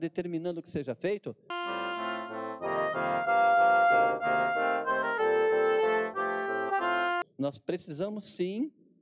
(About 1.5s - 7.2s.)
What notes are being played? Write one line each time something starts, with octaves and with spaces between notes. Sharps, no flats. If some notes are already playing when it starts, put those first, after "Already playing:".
Already playing: F4
A2 G3 C4
A2 A3 C4
A2 A3 C4
F2 C3 D#3 G3 A#3 D#5
D#5
F2 C3 D#3 G3 A#3 F5
G2 F3 A#3 F5
G2 F3 A#3
D2 C3 D#3 A#3
D2 C3 D#3 A#3 F5
D#2 D#3 A3 C4
D#2 D#3 A3 C4 C5
A#4
A#2 G3 C4 A4
A#2 G3 C4
G2 F3 A3
G2 F3 A3 G4
A2 A3 C4
G4
A2 A3 C4 F4